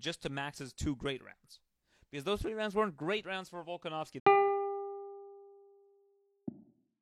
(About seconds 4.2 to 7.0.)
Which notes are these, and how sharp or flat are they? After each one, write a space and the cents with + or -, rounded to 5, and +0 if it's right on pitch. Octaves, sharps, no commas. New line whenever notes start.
G4 +30